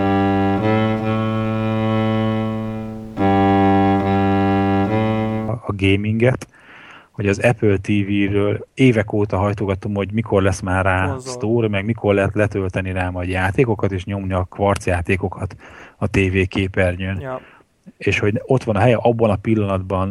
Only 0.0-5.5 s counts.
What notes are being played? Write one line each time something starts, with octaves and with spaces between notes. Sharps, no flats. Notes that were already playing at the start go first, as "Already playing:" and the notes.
Already playing: G2
A2
A2
G2
G2
A2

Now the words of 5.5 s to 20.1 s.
a gaminget, hogy az Apple TV-ről évek óta hajtogatom, hogy mikor lesz már rá Konzol. store, meg mikor lehet letölteni rá majd játékokat, és nyomni a kvarc játékokat a TV képernyőn. Ja. És hogy ott van a helye abban a pillanatban,